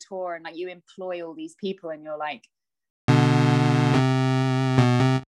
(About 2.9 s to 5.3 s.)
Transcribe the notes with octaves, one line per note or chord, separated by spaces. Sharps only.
B2 D3
C3
B2
C3